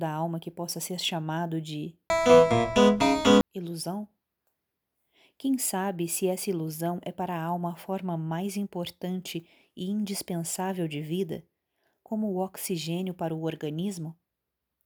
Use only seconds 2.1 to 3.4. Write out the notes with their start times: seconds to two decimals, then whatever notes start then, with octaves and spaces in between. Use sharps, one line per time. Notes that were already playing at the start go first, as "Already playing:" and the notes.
Already playing: E4
2.26 E3 B3
2.51 A#2
2.76 G#3 B3
3.00 C#3 D#4
3.25 G#3 B3 C#4